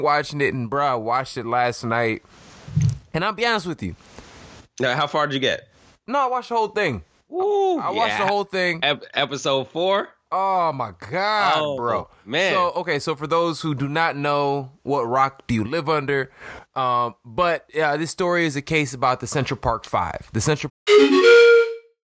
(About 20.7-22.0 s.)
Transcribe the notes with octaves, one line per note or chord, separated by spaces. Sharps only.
G#4
C#4
F#4
A#4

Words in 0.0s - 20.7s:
watching it, and bro, I watched it last night. And I'll be honest with you. now, how far did you get? No, I watched the whole thing. Ooh, I watched the whole thing. Ep- episode four. Oh my god, Oh, bro. man. So okay, so for those who do not know what rock do you live under, um, but yeah, this story is a case about the Central Park Five. The Central